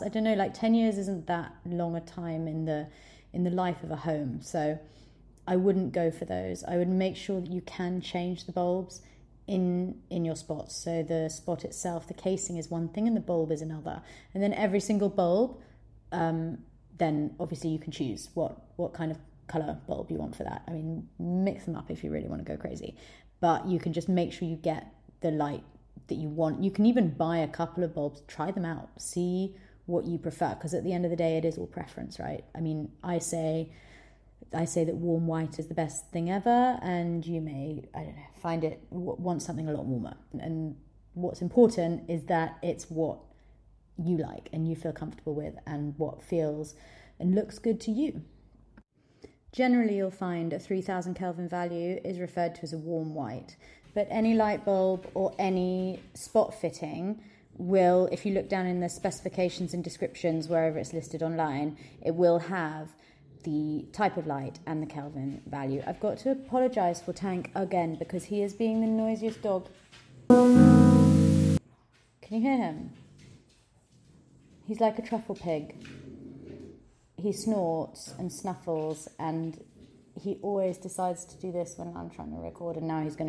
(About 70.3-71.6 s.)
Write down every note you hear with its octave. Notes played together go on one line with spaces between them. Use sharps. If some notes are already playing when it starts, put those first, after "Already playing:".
Already playing: B3
F#2 D#3 G#3 C4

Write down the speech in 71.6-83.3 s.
Can you hear him? He's like a truffle pig. He snorts and snuffles, and he always decides to do this when I'm trying to record, and now he's going